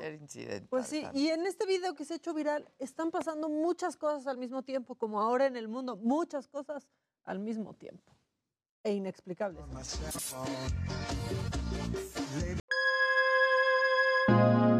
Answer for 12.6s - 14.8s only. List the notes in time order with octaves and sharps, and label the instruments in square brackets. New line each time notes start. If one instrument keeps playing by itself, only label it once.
[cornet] C5 [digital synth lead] G#6
[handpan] A#2 C4 F4 [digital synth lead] G#3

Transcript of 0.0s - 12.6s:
ser incidental. Pues sí, también. y en este video que se ha hecho viral están pasando muchas cosas al mismo tiempo, como ahora en el mundo, muchas cosas al mismo tiempo. E inexplicables.